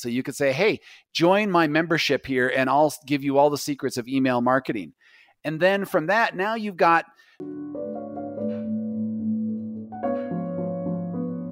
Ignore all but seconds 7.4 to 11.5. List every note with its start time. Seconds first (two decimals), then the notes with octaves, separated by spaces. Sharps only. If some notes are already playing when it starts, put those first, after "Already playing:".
Already playing: D3 F#3 F4 F#4
7.54 D3
7.75 B4 D5
7.82 A3
7.95 C#5 F5
8.09 D3
8.16 C#5 F5
8.37 A2 B4 D5
8.65 A2
8.92 A2
9.20 A2
9.48 A3
9.75 A3
9.92 F#5
10.03 B3 C#5 F5
10.31 F3
10.58 F3
10.86 F3
11.14 B3